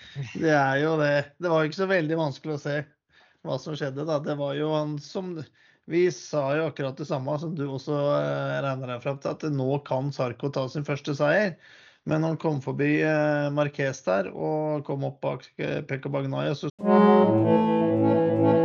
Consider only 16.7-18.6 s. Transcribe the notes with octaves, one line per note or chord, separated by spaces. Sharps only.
F#3 G#3
F#3
A2
E3 A3
E3
A2
E3 A3 C#4
A2
E3 A3 C#4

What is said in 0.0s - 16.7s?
det, er jo det. Det var jo ikke så veldig vanskelig å se hva som skjedde. da. Det var jo han som Vi sa jo akkurat det samme som du også uh, regner deg fram til, at nå kan Sarko ta sin første seier. Men han kom forbi Marques Marquez der og kom opp bak eh, Pekka Bagnaya, så